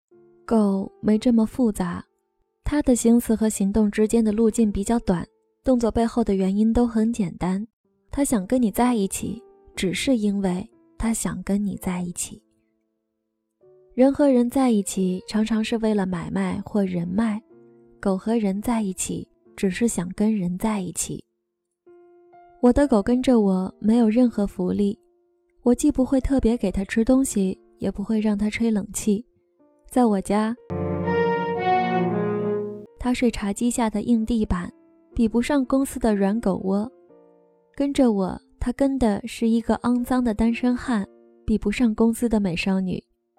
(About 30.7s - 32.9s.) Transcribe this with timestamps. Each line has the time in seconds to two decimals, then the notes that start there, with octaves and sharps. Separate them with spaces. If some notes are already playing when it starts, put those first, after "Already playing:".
Already playing: F#2 D3 F3
31.05 A#4
31.57 A#2 F3 F#4
32.11 G#3